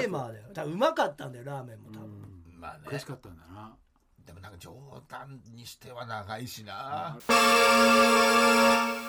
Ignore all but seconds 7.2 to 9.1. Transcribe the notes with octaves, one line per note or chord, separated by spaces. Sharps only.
A#3 A4 C#5 D6 F6 E7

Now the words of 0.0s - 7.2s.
レーマーだよ。多分うまかったんだよラーメンも多分。まあね。悔しかったんだなでもなんか冗談にしては長いしな。